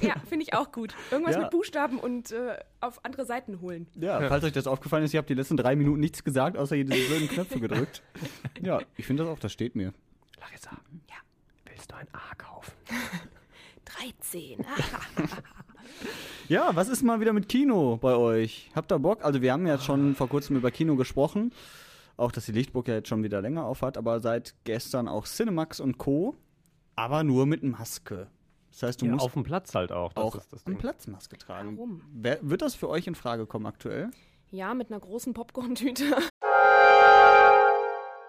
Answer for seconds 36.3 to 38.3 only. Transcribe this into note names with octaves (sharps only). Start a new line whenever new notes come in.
G#4 A#4 C5 C#5 F5 G5